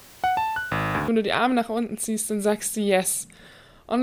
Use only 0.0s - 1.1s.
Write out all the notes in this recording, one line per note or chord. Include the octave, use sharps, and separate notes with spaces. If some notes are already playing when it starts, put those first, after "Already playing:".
F#5
A5
F#6
G#1
D2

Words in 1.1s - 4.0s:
wenn du die Arme nach unten ziehst, dann sagst du Yes. Und